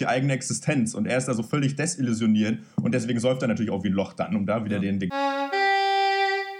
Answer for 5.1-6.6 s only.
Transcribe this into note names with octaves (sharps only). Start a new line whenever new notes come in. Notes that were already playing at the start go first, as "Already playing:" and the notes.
Already playing: C#4
G4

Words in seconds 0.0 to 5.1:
die eigene Existenz. Und er ist da so völlig desillusioniert. Und deswegen säuft er natürlich auch wie ein Loch dann, um da wieder den, den,